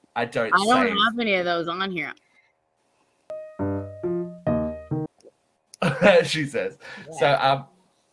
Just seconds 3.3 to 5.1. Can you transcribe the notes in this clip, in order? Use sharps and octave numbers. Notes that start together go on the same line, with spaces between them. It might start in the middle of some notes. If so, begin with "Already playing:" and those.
Already playing: D#5
G2
F3
D#2 D#5
D#3